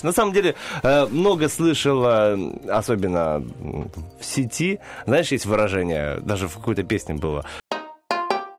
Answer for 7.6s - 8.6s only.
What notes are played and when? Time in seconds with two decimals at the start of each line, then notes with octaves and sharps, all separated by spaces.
7.72 D#4
8.11 F4
8.30 G4